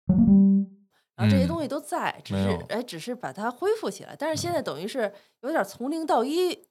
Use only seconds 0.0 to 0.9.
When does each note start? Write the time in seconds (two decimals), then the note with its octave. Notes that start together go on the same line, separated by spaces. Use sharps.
0.09 F#3
0.18 A#3
0.27 G3